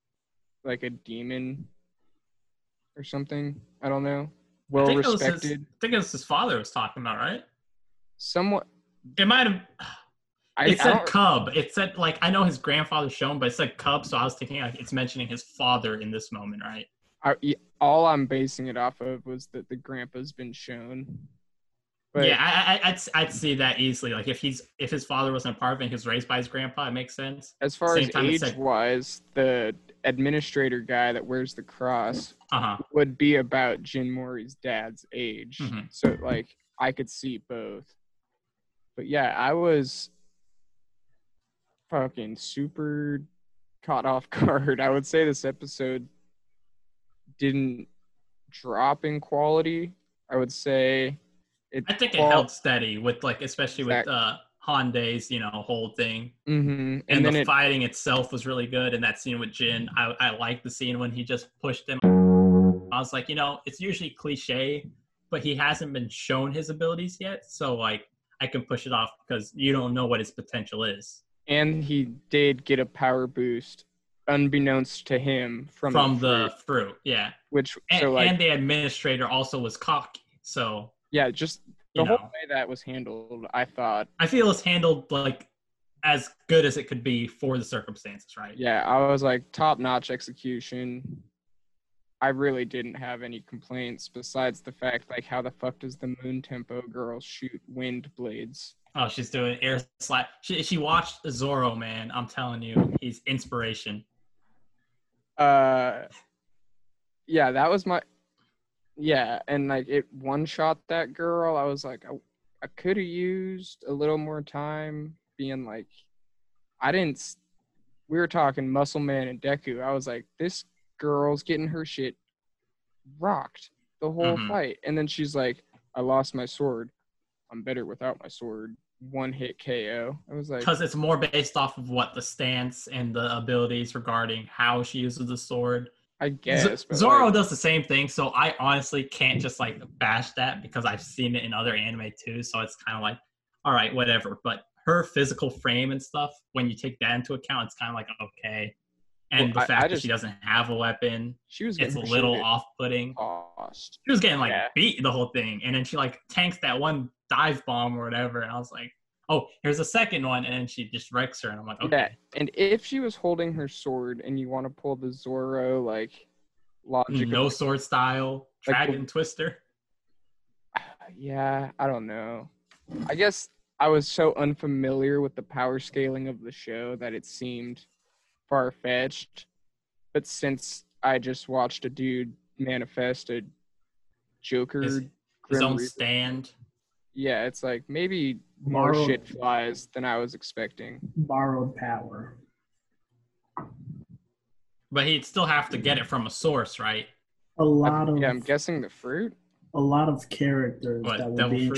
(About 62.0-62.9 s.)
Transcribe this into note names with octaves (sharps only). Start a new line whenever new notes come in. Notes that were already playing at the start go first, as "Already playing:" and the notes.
F#2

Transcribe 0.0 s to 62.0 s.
like a demon or something. I don't know. I Well it was his, respected, I think it was his father was talking about, right? somewhat. It might have. I, It said Cub. It said like I know his grandfather's shown, but it said Cub, so I was thinking like it's mentioning his father in this moment, right? I, all I'm basing it off of was that the grandpa's been shown. But yeah, I, I, I'd I'd see that easily. Like if he's if his father wasn't a part of it, and he was raised by his grandpa, it makes sense. as far same as age said- wise, the administrator guy that wears the cross Uh huh. would be about Jin Mori's dad's age. Mhm. So like I could see both. But yeah, I was fucking super caught off guard. I would say this episode didn't drop in quality. I would say it I think it held steady with like especially with Exact- uh Hyundai's you know whole thing. Mhm. And, And, the it fighting itself was really good. And that scene with Jin, I, I like the scene when he just pushed him.